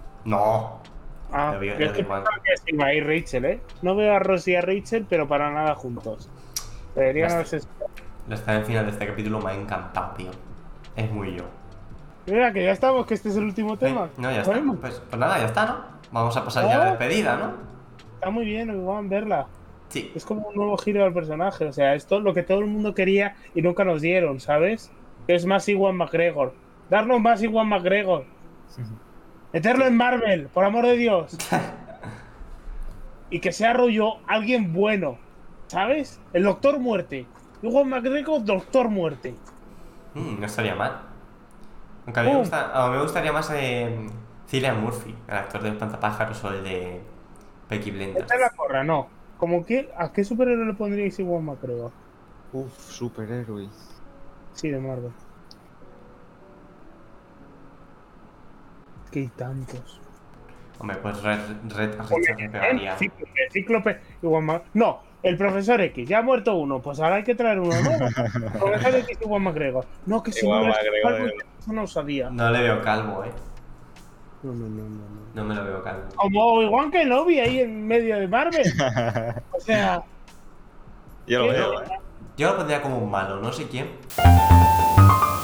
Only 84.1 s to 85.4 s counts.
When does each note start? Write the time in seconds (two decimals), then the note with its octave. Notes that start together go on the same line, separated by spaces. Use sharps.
84.18 F5
84.24 F2 G5
84.37 A5
84.50 F2 A5
84.62 A5
84.79 A5
84.97 G2 D#6
85.09 C6
85.22 D6